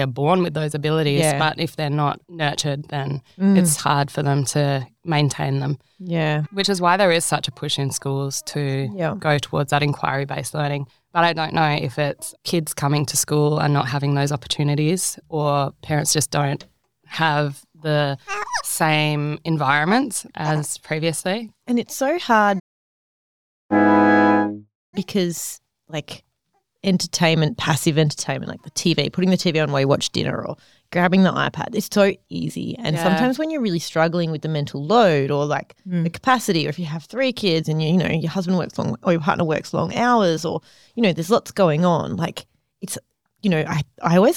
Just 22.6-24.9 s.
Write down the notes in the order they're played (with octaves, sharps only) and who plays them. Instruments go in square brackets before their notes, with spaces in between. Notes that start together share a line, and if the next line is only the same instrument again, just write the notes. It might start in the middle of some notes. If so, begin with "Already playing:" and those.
[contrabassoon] G#2 [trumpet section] B3 E4 G#5